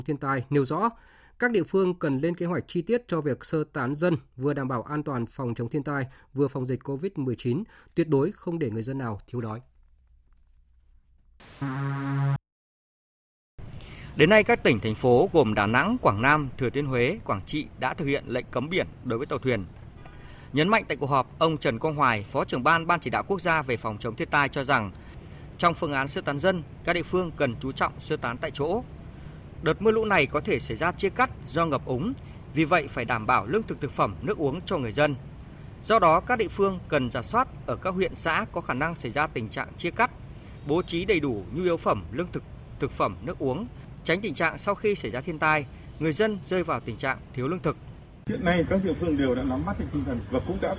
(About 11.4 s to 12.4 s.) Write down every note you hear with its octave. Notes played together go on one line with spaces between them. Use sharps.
C#3
C3
C#3